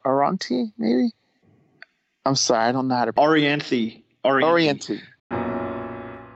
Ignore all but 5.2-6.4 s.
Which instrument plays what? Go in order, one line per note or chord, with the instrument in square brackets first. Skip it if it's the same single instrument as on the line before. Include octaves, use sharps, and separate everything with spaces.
[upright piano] B1 F#2 A#2 B3